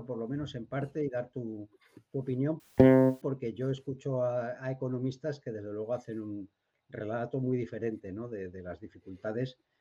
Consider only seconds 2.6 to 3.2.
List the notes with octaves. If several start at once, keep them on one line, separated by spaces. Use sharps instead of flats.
C3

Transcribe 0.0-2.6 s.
o por lo menos en parte y dar tu, opinión,